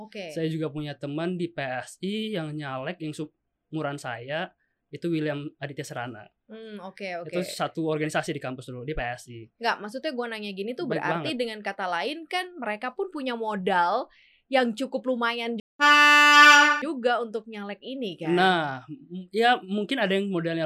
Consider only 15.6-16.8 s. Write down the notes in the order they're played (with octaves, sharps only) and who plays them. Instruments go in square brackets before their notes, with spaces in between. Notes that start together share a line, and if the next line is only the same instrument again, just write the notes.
[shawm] D4